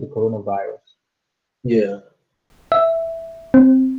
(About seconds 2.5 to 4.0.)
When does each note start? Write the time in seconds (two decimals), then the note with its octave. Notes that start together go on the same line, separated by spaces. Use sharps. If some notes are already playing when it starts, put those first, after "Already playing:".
2.72 E5
3.54 C4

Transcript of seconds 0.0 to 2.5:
the coronavirus, Yeah.